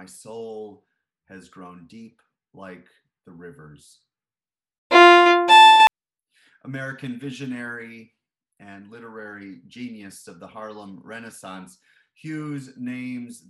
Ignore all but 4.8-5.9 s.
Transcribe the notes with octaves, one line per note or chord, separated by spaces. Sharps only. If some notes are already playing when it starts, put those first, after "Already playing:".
F4
A5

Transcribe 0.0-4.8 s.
soul has grown deep like the rivers.